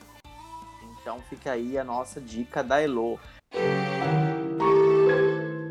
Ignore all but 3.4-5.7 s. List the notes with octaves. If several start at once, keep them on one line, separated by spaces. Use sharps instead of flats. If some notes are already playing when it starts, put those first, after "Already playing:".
C#3 F#3 G4 A4 B4
D#3 E4 F#5
A3 G4 A4 A#5 C#6
B4 C5 G#6